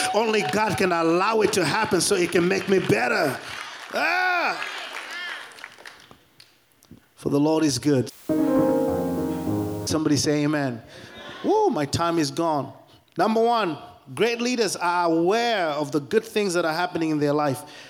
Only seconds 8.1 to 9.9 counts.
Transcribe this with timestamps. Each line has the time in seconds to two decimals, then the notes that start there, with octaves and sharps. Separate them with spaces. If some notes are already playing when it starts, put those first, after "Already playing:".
8.29 D#3 D#4
8.38 C#4
8.47 C4
8.55 D#3 A#3 C#4
8.88 F2
9.18 D#3
9.47 G#2